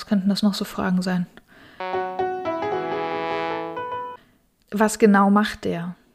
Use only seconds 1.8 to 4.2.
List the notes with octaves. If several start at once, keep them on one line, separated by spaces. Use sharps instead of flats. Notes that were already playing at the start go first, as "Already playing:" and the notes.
Already playing: F#3
F#4
F#4
E4
G#4
E3 F#4
G#4
G#4
G#4
A4
B4
B4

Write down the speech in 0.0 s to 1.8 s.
könnten das noch so Fragen sein?